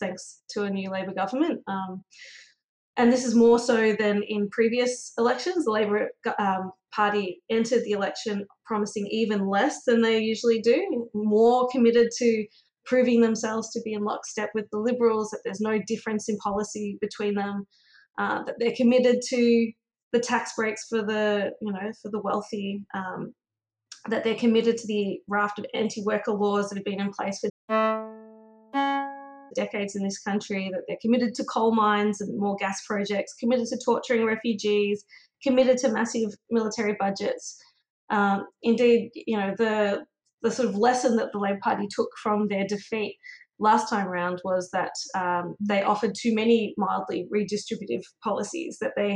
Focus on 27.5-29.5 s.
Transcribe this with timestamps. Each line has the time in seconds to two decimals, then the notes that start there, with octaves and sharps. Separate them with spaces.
27.70 A3
28.74 C#4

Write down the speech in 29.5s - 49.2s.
decades in this country, that they're committed to coal mines and more gas projects, committed to torturing refugees, committed to massive military budgets. Um, indeed, you know, the the sort of lesson that the Labor Party took from their defeat last time round was that um, they offered too many mildly redistributive policies, that they